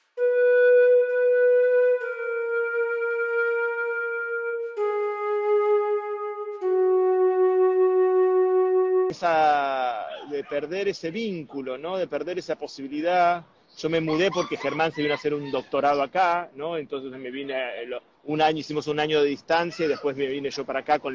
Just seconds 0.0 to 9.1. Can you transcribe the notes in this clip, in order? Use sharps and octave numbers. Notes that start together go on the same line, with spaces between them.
B4
B4
A#4
G#4
F#4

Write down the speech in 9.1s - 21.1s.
esa de perder ese vínculo, ¿no? De perder esa posibilidad. Yo me mudé porque Germán se vino a hacer un doctorado acá, ¿no? Entonces me vine eh, un año, hicimos un año de distancia y después me vine yo para acá con